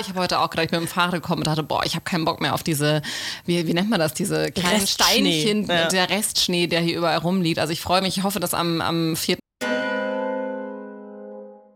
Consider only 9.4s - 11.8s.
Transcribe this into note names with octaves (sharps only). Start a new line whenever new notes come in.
G#3 C4 B4 A5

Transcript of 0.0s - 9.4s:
Ich habe heute auch gedacht, ich bin mit dem Fahrrad gekommen und dachte, boah, ich habe keinen Bock mehr auf diese, wie, wie nennt man das, diese kleinen Restschnee. Steinchen, ja. der Restschnee, der hier überall rumliegt. Also ich freue mich, ich hoffe, dass am, am 4.